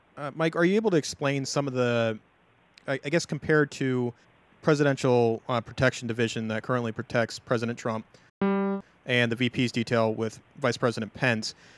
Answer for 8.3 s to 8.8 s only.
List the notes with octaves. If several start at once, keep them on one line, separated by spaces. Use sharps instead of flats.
G3